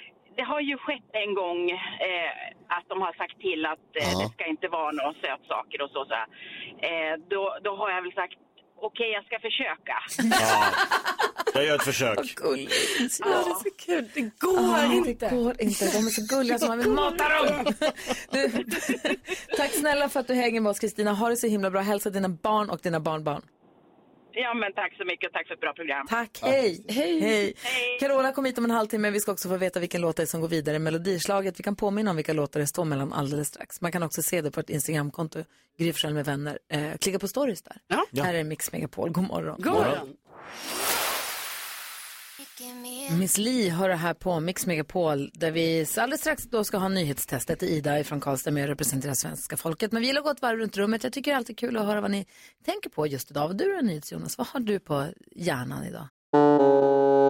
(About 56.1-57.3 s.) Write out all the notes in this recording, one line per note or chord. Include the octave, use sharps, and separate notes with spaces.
D3
C#3
C#3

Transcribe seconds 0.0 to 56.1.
det har ju skett en gång eh, att de har sagt till att eh, det ska inte vara några sötsaker och så. så här. eh, då, då har jag väl sagt okej, jag ska försöka. Jag gör ett försök. Gulligt. Ja, det är så kul. Det går inte. Det går inte. De är så gulliga så man vill mata dem. Du, tack snälla för att du hänger med oss Kristina. Ha det så himla bra. Hälsa dina barn och dina barnbarn. Ja, men tack så mycket och tack för ett bra program. Tack, hej. Hej. hej. Carola kom hit om en halvtimme. Vi ska också få veta vilken låt det är som går vidare i melodislaget. Vi kan påminna om vilka låtar det står mellan alldeles strax. Man kan också se det på ett Instagramkonto, Gry med vänner. Eh, klicka på stories där. Ja. Här är Mix Megapol. God morgon. God morgon. Miss Li hör här på Mix Megapol där vi alldeles strax då ska ha nyhetstestet. Ida från Karlstad med och representerar svenska folket. Men vi vill gå ett varv runt rummet. Jag tycker det är alltid kul att höra vad ni tänker på just idag. Vad du är NyhetsJonas, vad har du på hjärnan idag?